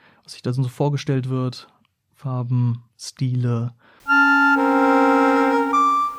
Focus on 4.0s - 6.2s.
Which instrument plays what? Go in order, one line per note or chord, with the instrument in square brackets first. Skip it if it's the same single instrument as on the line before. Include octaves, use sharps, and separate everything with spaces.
[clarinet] C#4 [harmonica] A5 F6
[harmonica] C4 A#4
D6